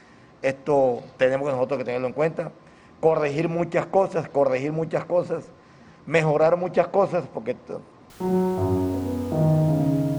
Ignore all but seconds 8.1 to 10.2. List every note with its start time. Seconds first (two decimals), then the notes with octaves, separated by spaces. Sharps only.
8.20 F#3
8.57 F#2
8.94 B3
9.32 D#3
9.68 C#3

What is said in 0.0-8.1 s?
Esto tenemos nosotros que tenerlo en cuenta. Corregir muchas cosas, corregir muchas cosas, mejorar muchas cosas, porque